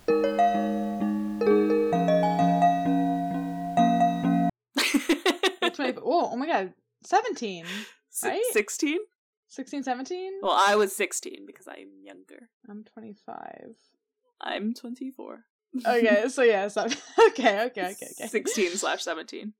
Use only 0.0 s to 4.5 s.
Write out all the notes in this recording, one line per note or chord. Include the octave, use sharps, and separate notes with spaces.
G#3 D#4 A#4
C#5
F5
G#3 D#4
G#3 D#4
A#4
G#3 D#4 G#4
A#4
F3 C#4 F5
D#5
G#5
F3 C#4 F5
F5
F3 C#4
F3 C#4
F3 A#3 C#4 F5
F5
F3 A#3 C#4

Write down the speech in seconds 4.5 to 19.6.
20, oh, oh my god. 17. Right? 16? 16, 17? Well, I was 16 because I'm younger. I'm 25. I'm 24. Okay, so yeah, so, okay, okay, okay, okay. 16 slash 17.